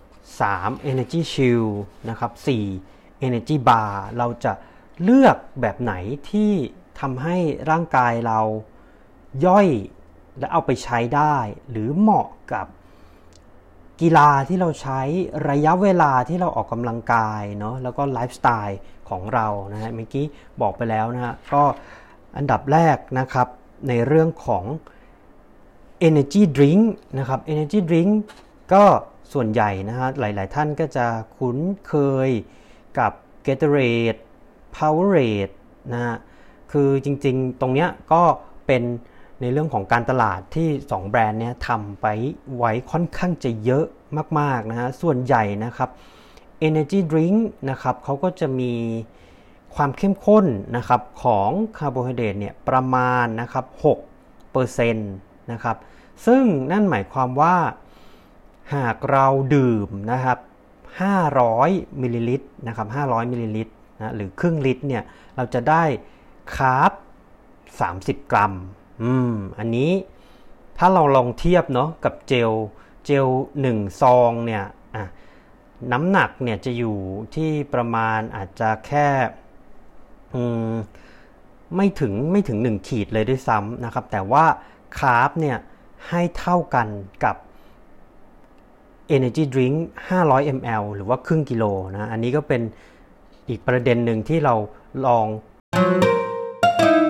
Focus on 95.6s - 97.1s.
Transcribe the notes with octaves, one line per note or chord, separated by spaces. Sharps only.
F3 F#3
A#4 C5
F5
D#4 E4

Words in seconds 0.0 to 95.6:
3. Energy Shield นะครับ 4. Energy Bar เราจะ เลือกแบบไหนที่ทำให้ร่างกายเราย่อยและเอาไปใช้ได้หรือเหมาะกับกีฬาที่เราใช้ระยะเวลาที่เราออกกำลังกายเนาะแล้วก็ไลฟ์สไตล์ของเรานะฮะเมื่อกี้บอกไปแล้วนะฮะก็อันดับแรกนะครับในเรื่องของ Energy Drink นะครับ Energy Drink ก็ส่วนใหญ่นะฮะหลาย ๆ ท่านก็จะคุ้นเคยกับ Gatorade Powerade นะฮะคือจริง ๆ ตรงเนี้ยก็เป็น ในเรื่องของการตลาดที่ 2 แบรนด์เนี้ยทำไป ไว้ค่อนข้างจะเยอะมาก ๆ นะฮะส่วนใหญ่นะครับ Energy Drink นะครับเขาก็จะมีความเข้มข้นนะครับของคาร์โบไฮเดรตเนี่ยประมาณนะครับ 6%นะครับ ซึ่งนั่นหมายความว่าหากเราดื่มนะครับ 500มิลลิลิตรนะครับ 500มิลลิลิตรนะหรือครึ่งลิตรเนี่ย เราจะได้ carb 30 กรัม อืม อันนี้ถ้าเราลองเทียบเนาะกับเจลเจล 1 ซองเนี่ย น้ำหนักเนี่ยจะอยู่ที่ประมาณอาจจะแค่ ไม่ถึงไม่ถึง 1 ขีดเลยด้วยซ้ำนะครับ แต่ว่า คาร์บเนี่ยให้เท่ากันกับ Energy Drink 500 ml หรือว่าครึ่งกิโลนะ อันนี้ก็เป็น อีกประเด็นหนึ่งที่เราลอง